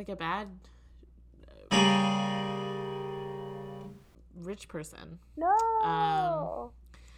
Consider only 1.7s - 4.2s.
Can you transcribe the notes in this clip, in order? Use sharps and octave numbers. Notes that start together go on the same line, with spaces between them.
C#3 G3 A#3 G#4 A#5 B5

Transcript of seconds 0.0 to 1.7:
like a bad uh,